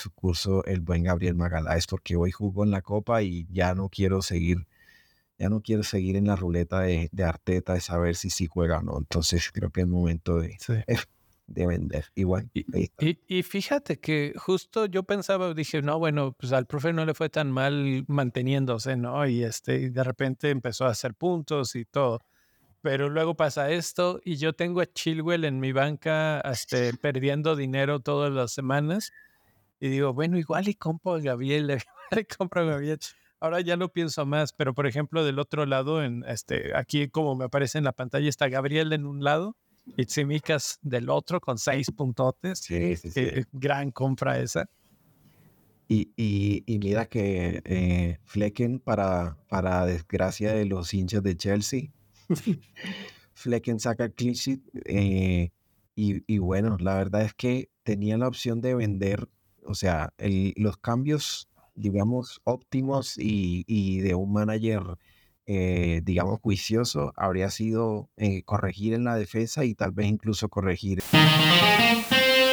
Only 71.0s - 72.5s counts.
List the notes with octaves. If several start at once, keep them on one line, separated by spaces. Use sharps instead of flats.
D#3
D#3
D#3
F3
G#3
A#3
C4